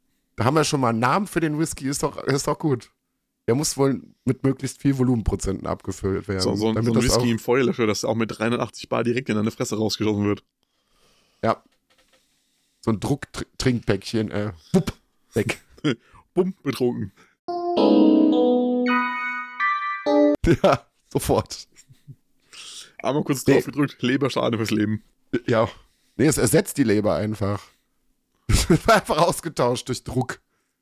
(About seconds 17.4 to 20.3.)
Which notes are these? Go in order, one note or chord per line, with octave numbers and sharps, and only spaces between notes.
F4
G#3 A3 B3 C#4 D#4 E4
B3
B5 D#6 F#6 A#6 C#7
D6 G6 A6 B6
D4 G#4